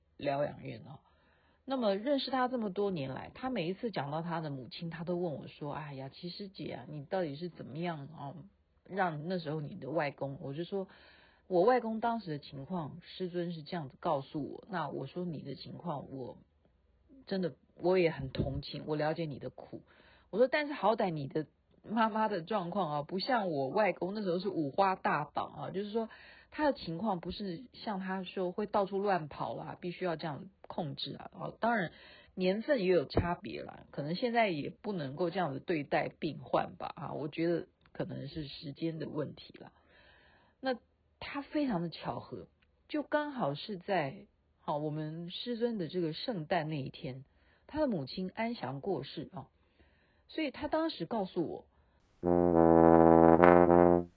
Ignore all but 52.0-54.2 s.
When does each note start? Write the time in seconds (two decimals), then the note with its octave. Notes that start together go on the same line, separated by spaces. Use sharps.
52.24 F2
52.52 E2
53.38 F2
53.67 F2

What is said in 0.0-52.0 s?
疗养院啊。那么认识他这么多年来，他每一次讲到他的母亲，他都问我说：“哎呀，其实姐啊，你到底是怎么样啊？”让那时候你的外公，我就说，我外公当时的情况，师尊是这样子告诉我。那我说你的情况，我真的我也很同情，我了解你的苦。我说，但是好歹你的妈妈的状况啊，不像我外公那时候是五花大绑啊，就是说他的情况不是像他说会到处乱跑啦，必须要这样控制啊。哦，当然年份也有差别啦，可能现在也不能够这样子对待病患吧。啊，我觉得。可能是时间的问题了。那他非常的巧合，就刚好是在好我们师尊的这个圣诞那一天，他的母亲安详过世啊。所以他当时告诉我，